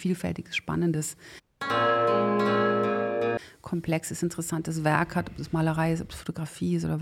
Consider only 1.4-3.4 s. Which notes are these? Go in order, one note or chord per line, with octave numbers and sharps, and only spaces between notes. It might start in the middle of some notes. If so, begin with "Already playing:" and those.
C#4
A#2 C4
G#3
C#4
A#2 C4
A#2
A#2